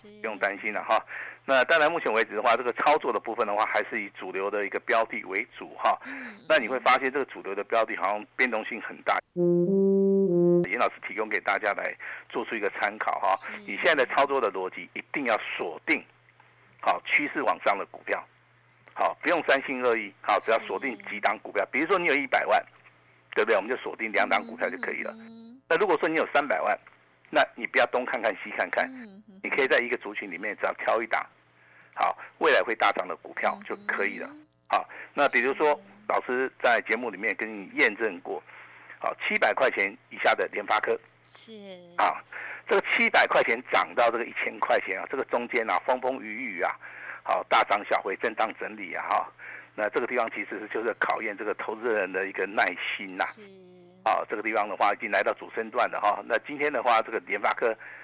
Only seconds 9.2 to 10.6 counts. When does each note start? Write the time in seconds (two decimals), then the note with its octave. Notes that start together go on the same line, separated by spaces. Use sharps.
9.37 F3
9.67 G3
10.27 F3